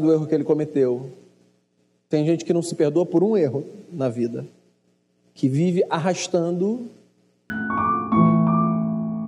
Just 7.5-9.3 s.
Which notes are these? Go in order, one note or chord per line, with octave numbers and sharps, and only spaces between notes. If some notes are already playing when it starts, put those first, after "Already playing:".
Already playing: A2 E6 F#6 G#6
C#6
D6
A2 E3 C#6
D6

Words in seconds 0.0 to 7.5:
do erro que ele cometeu. Tem gente que não se perdoa por um erro na vida, que vive arrastando